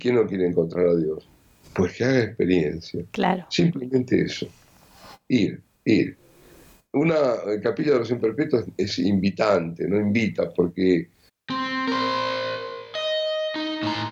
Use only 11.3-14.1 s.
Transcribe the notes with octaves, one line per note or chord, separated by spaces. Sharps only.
C4
A#4 C5
D#5
D#4
A2 A#5